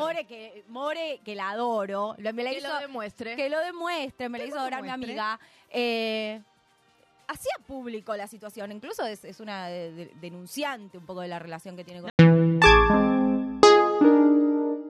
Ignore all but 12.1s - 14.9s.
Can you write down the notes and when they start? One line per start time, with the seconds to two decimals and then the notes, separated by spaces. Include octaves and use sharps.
12.19 E3
12.62 A1 G#4 A5 C#6 D6 G#6
12.90 G#3 C4
13.63 F4 G#4 D#5
14.01 D4 D#4 A#4